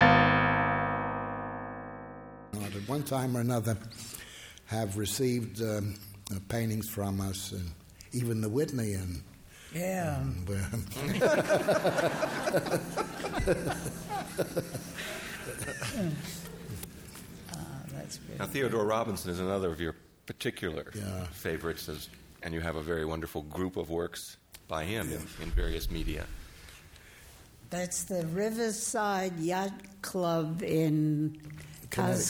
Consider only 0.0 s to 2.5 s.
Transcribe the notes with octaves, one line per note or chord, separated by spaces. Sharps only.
G#1 B3 F5 A6